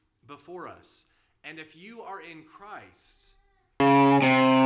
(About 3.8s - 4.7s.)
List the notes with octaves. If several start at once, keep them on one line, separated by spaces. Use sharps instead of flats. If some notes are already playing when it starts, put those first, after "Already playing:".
Already playing: C#3
C3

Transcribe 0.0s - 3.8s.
before us. And if you are in Christ